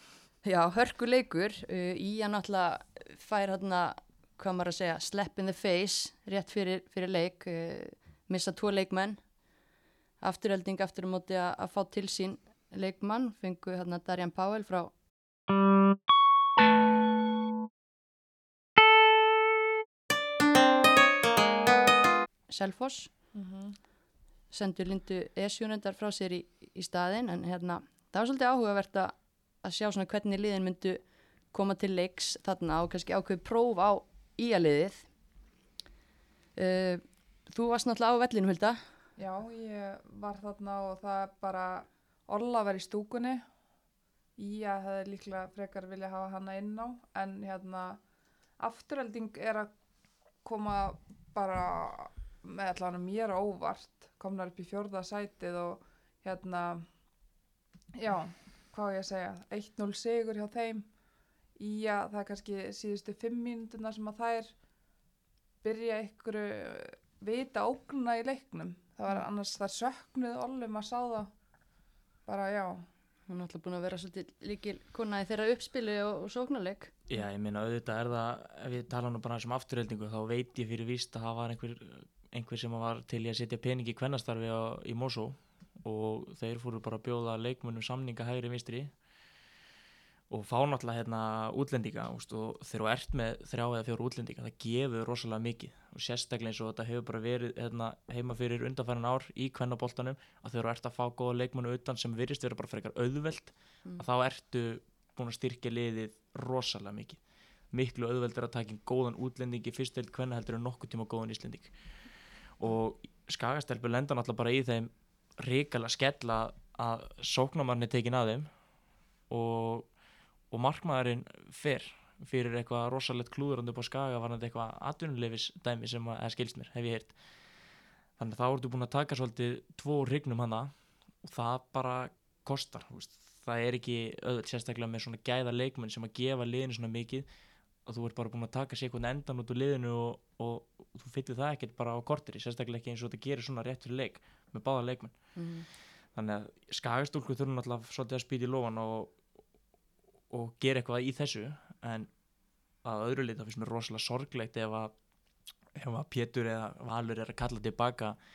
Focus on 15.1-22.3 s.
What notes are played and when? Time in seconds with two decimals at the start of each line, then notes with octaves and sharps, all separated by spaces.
15.49 G3
16.09 C#6
16.57 A3 B4 A5
18.78 A4
20.10 D5
20.40 D4
20.55 C4
20.84 D#5
20.97 C#5
21.23 A#3
21.37 G#3
21.67 B3
21.87 D#5
22.04 F4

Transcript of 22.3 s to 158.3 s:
Selfoss. sendur Lindu Esjónendar frá sér í, í staðin en hérna, það var svolítið áhugavert að, að sjá svona hvernig liðin myndu koma til leiks þarna og kannski ákveð próf á íaliðið uh, Þú varst náttúrulega á vellinu Hulda Já, ég var þarna og það bara Olla var í stúkunni. Ía hefði líklega frekar vilja hafa hana inn á en hérna afturölding er að koma bara með allan mér óvart. Komnar upp í fjórða sætið og hérna já, hvað ég að segja? 1-0 sigur hjá þeim. Ía, það er kannski síðustu fimm mínútuna sem að þær byrja ykkur vita ógnuna í leiknum það var annars það söknuð Ollum að sá það bara já. Hún er náttúrulega búin að vera svolítið líkil kona í þeirra uppspilu og, og sóknarleik. Já, ég meina auðvitað er það, ef ég tala nú bara sem afturöldingu, þá veit ég fyrir víst að það var einhver, einhver sem var til í að setja pening í kvennastarfi á, í Mosó og þeir fóru bara að bjóða leikmunum samninga hægri vinstri og fá náttúrulega hérna útlendinga úst, og þegar þú ert með þrjá eða fjóru útlendinga það gefur rosalega mikið. Og sérstaklega eins og þetta hefur bara verið hérna, heima fyrir undanfæran ár í kvennaboltanum að þegar þú ert að fá góða leikmunum utan sem virðist vera bara frekar auðveld að þá ertu búin að styrkja liðið rosalega mikið. Miklu auðveldur að taka inn góðan útlending í fyrst veld hvenna heldur en nokkuð tíma góðan íslending. Og skagastelpur lenda náttúrulega bara í þeim ríkala skella að sóknamarni tekin að þeim og, og markmaðurinn fer fyrir eitthvað rosalegt klúðurandi upp á skaga var þetta eitthvað atvinnuleifis dæmi sem að, skilst mér, hef ég heyrt. Þannig að þá ertu búin að taka svolítið tvo rignum hana og það bara kostar, það er ekki öðvöld sérstaklega með svona gæða leikmenn sem að gefa liðinu svona mikið og þú ert bara búin að taka sér einhvern endan út úr liðinu og, og, og þú fyllur það ekkert bara á korteri, sérstaklega ekki eins og þetta gerir svona rétt fyrir leik með báða leikmenn. Mm. þannig að skagastúlku þurfum alltaf svolítið að spýta í lofan og, og gera eitthvað í þessu en að öðru leita finnst mér rosalega sorglegt ef að ef að Pétur eða Valur er að kalla tilbaka